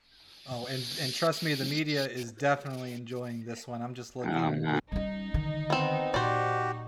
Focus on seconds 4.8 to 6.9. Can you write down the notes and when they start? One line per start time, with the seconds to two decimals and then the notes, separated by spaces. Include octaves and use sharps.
4.92 G3 C#4 D#4
5.34 D3 D#3
5.70 B3 C4
6.14 A#2 F#4 G4 C5 D5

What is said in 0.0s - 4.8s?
Oh, and, and trust me, the media is definitely enjoying this one. I'm just looking Oh, at man.